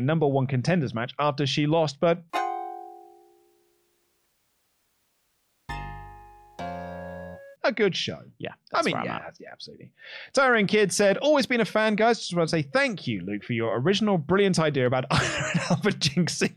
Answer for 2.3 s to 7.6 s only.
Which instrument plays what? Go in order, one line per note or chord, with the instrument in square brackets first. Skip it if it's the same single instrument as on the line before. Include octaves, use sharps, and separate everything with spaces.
[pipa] F4 G#4 F#5 G5
[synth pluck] G1 A6 E7 [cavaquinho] F4 G#4 A#5
[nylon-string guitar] F2 [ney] C#5